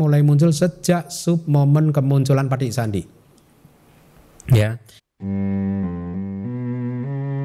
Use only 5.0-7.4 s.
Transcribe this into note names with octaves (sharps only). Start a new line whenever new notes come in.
G2
F2
G2
B2
C#3